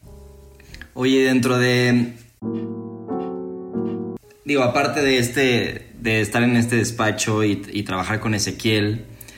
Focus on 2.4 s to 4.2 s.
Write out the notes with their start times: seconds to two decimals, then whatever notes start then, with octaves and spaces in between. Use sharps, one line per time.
2.42 A2 F#3 A#3
3.08 F#3 C4 F#4 A4
3.73 A2 F#3 A#3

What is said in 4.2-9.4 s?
digo, aparte de este, de estar en este despacho y, trabajar con Ezequiel,